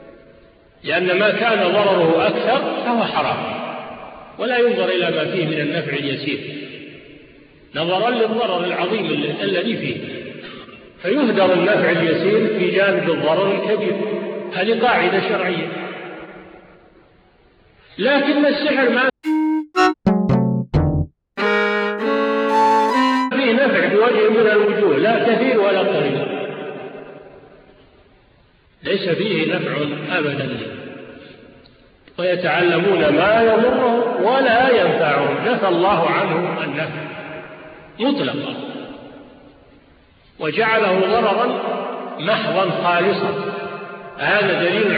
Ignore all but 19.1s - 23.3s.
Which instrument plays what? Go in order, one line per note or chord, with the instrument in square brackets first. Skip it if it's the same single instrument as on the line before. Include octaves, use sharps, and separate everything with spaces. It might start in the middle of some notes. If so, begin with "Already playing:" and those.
[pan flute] D#4
[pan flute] D#4 [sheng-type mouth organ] F#4 E6 F6
[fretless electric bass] F#3 G#3
C3 F#3 A3
F1 E2 D3 D#3
[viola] G#3 A#4
A3 C#4
[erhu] A5
[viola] C4 C5 [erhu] B5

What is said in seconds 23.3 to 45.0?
فيه نفع بوجه من الوجوه لا كثير ولا قليل. ليس فيه نفع أبدا. ويتعلمون ما يضرهم ولا ينفعهم. نفى الله عنه النفع مطلقا. وجعله ضررا محضا خالصا. هذا دليل